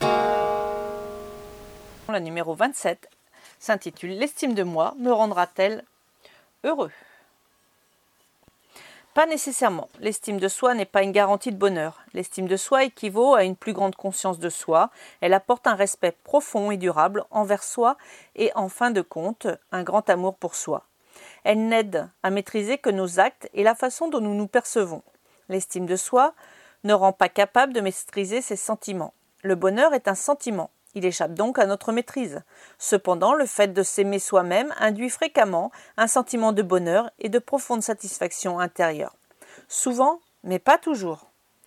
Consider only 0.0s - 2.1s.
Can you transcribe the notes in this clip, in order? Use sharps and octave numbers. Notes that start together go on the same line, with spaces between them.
G#3 A#3 F#4